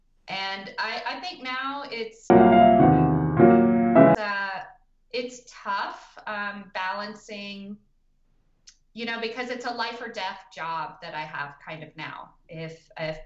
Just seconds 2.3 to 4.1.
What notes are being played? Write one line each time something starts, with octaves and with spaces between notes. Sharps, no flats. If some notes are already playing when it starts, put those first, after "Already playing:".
Already playing: C2 A#2 F#3 A#3 F#5
F5
F5
E5
E2 C3 D#3 F#5
A#2 F#3 A#3
C#3 E3 G#3 E5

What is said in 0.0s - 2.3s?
And I, I think now it's